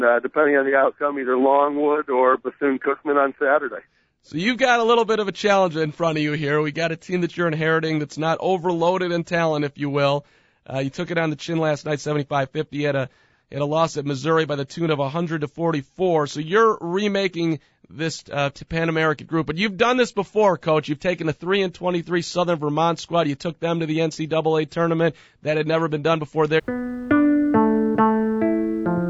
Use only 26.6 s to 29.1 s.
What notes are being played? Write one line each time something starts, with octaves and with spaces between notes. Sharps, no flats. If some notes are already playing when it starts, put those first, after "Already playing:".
B3
D4
A3
A3
E4
F3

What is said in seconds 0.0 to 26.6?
uh, depending on the outcome, either Longwood or Bethune Cookman on Saturday. So you've got a little bit of a challenge in front of you here. We got a team that you're inheriting that's not overloaded in talent, if you will. Uh, you took it on the chin last night, 75-50. You had a It a loss at Missouri by the tune of 100 to 44. So you're remaking this uh, Pan American group, but you've done this before, Coach. You've taken a three and 23 Southern Vermont squad. You took them to the NCAA tournament. That had never been done before there.